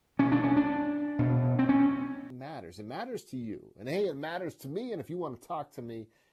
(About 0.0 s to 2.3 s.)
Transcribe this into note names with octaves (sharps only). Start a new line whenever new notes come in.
B2 C#4
D4
C#4
D4
B2
C4
C#4